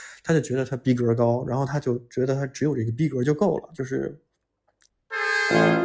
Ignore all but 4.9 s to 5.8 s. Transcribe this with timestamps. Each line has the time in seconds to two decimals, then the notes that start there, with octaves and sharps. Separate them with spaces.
5.12 G#4 A4 C5
5.50 A1 F4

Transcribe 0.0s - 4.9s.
他就觉得他逼格高，然后他就觉得他只有这个逼格就够了，就是。